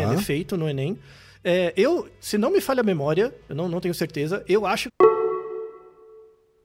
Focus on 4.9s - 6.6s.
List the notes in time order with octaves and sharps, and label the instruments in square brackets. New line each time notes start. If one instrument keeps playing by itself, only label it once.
[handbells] F#4 A4